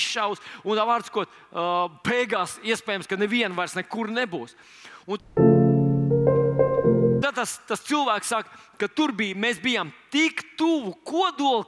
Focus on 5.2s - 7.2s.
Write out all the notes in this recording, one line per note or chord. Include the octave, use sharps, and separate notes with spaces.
C#3 F3 A3 A4
A#4
C5
A#4
C5
C5
C3 F3 A3 A#4
A#4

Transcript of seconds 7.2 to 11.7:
tad tas, tas cilvēks saka, ka tur bija, mēs bijām tik tuvu kodola